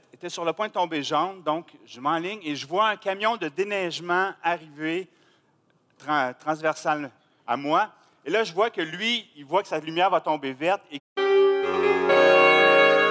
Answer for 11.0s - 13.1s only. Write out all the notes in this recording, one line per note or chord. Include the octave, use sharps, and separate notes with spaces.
C#4 G4
F#2 G#4
G4
G#4
D#3 C#5
G#3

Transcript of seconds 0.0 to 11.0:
était sur le point de tomber jaune, donc je m'enligne et je vois un camion de déneigement arriver transversal à moi. Et là, je vois que lui, il voit que sa lumière va tomber verte et